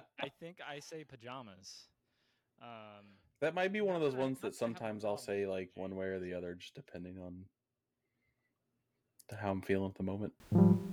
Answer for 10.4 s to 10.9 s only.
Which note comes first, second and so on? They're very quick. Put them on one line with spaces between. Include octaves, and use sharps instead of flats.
G#2 F3 G3